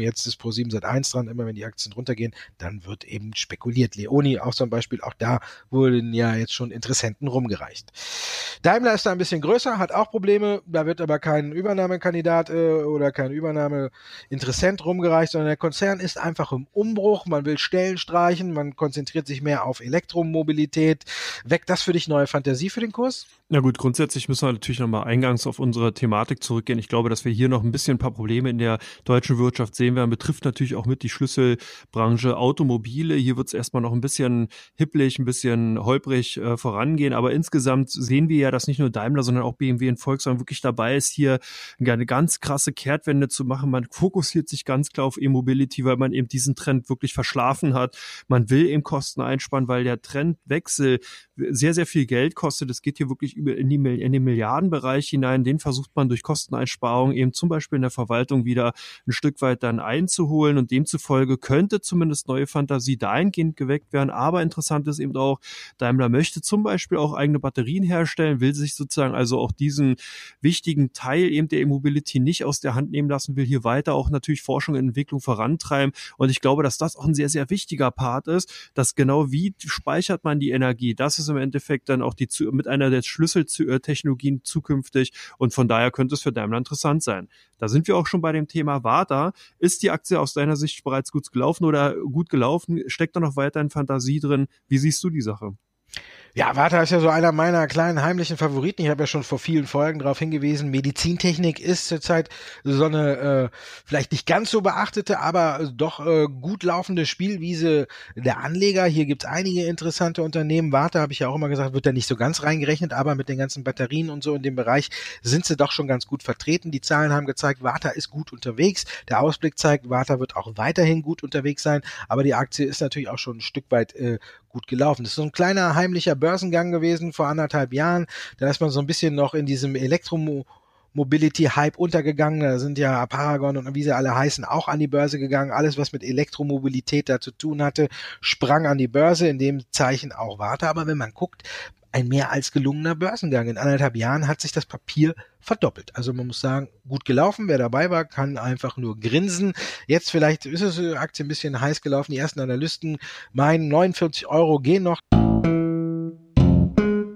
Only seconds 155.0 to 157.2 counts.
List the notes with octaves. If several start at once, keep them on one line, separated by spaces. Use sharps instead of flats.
A1
E3
C2 F2
G#3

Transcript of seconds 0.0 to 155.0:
Jetzt ist Pro7 seit 1 dran. Immer wenn die Aktien runtergehen, dann wird eben spekuliert. Leoni auch zum Beispiel, auch da wurden ja jetzt schon Interessenten rumgereicht. Daimler ist da ein bisschen größer, hat auch Probleme. Da wird aber kein Übernahmekandidat äh, oder kein Übernahmeinteressent rumgereicht, sondern der Konzern ist einfach im Umbruch. Man will Stellen streichen, man konzentriert sich mehr auf Elektromobilität. Weckt das für dich neue Fantasie für den Kurs? Na gut, grundsätzlich müssen wir natürlich nochmal eingangs auf unsere Thematik zurückgehen. Ich glaube, dass wir hier noch ein bisschen ein paar Probleme in der deutschen Wirtschaft sehen werden. Betrifft natürlich auch mit die Schlüsselbranche Automobile. Hier wird es erstmal noch ein bisschen hipplig, ein bisschen holprig äh, vorangehen. Aber insgesamt sehen wir ja, dass nicht nur Daimler, sondern auch BMW und Volkswagen wirklich dabei ist, hier eine ganz krasse Kehrtwende zu machen. Man fokussiert sich ganz klar auf E-Mobility, weil man eben diesen Trend wirklich verschlafen hat. Man will eben Kosten einsparen, weil der Trendwechsel sehr, sehr viel Geld kostet. Es geht hier wirklich über in, die, in den Milliardenbereich hinein. Den versucht man durch Kosteneinsparungen eben zum Beispiel in der Verwaltung wieder ein Stück weit dann einzuholen. Und demzufolge könnte zumindest neue Fantasie dahingehend geweckt werden. Aber interessant ist eben auch, Daimler möchte zum Beispiel auch eigene Batterien herstellen, will sich sozusagen also auch diesen wichtigen Teil eben der E-Mobility nicht aus der Hand nehmen lassen, will hier weiter auch natürlich Forschung und Entwicklung vorantreiben. Und ich glaube, dass das auch ein sehr, sehr wichtiger Part ist, dass genau wie speichert man die Energie, das ist ist im Endeffekt dann auch die mit einer der Schlüsseltechnologien zukünftig und von daher könnte es für Daimler interessant sein. Da sind wir auch schon bei dem Thema Warta. Ist die Aktie aus deiner Sicht bereits gut gelaufen oder gut gelaufen? Steckt da noch weiterhin Fantasie drin? Wie siehst du die Sache? Ja, Warta ist ja so einer meiner kleinen heimlichen Favoriten. Ich habe ja schon vor vielen Folgen darauf hingewiesen. Medizintechnik ist zurzeit so eine äh, vielleicht nicht ganz so beachtete, aber doch äh, gut laufende Spielwiese der Anleger. Hier gibt's einige interessante Unternehmen. Warta, habe ich ja auch immer gesagt, wird da nicht so ganz reingerechnet, aber mit den ganzen Batterien und so in dem Bereich sind sie doch schon ganz gut vertreten. Die Zahlen haben gezeigt, Warta ist gut unterwegs. Der Ausblick zeigt, Warta wird auch weiterhin gut unterwegs sein, aber die Aktie ist natürlich auch schon ein Stück weit äh, gut gelaufen. Das ist so ein kleiner heimlicher Börsengang gewesen vor anderthalb Jahren. Da ist man so ein bisschen noch in diesem Elektromobility-Hype untergegangen. Da sind ja Paragon und wie sie alle heißen auch an die Börse gegangen. Alles, was mit Elektromobilität da zu tun hatte, sprang an die Börse. In dem Zeichen auch warte. Aber wenn man guckt, ein mehr als gelungener Börsengang. In anderthalb Jahren hat sich das Papier verdoppelt. Also man muss sagen, gut gelaufen. Wer dabei war, kann einfach nur grinsen. Jetzt vielleicht ist es die Aktie ein bisschen heiß gelaufen. Die ersten Analysten meinen 49 Euro gehen noch.